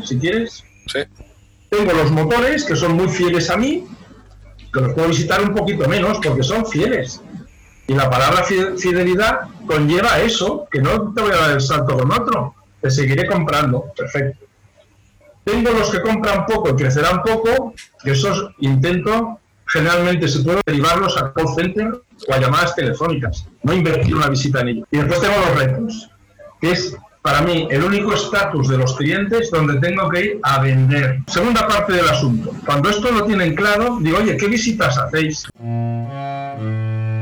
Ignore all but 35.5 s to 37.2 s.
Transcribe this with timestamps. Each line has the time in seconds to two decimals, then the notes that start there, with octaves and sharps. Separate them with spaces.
35.58 A#2
36.08 C#3
36.57 A2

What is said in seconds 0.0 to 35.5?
Si quieres. Sí. Tengo los motores que son muy fieles a mí, que los puedo visitar un poquito menos porque son fieles. Y la palabra fidelidad conlleva eso, que no te voy a dar el salto con otro, te seguiré comprando. Perfecto. Tengo los que compran poco y crecerán poco, que esos intento, generalmente se puede derivarlos a call center o a llamadas telefónicas, no invertir una visita en ellos. Y después tengo los retos, que es para mí el único estatus de los clientes donde tengo que ir a vender. Segunda parte del asunto. Cuando esto lo tienen claro, digo, oye, ¿qué visitas hacéis?